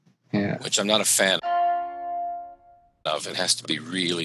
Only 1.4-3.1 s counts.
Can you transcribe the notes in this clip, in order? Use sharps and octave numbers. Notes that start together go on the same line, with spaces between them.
C#4 F4 F5 A5